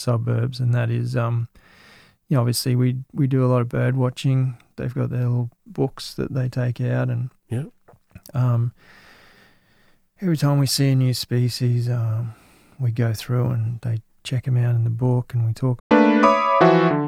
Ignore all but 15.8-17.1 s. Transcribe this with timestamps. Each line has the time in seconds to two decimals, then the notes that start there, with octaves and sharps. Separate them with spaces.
15.91 A3 A#3 D4 B4
16.23 C#5 E5 B5 D6 D#6
16.61 E3 F3 F#4 E5
16.91 D3